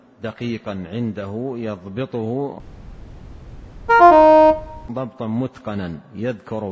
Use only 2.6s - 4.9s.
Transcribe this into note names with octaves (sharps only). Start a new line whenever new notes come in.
A#4
F4
D#4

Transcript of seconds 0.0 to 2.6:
دقيقا عنده يضبطه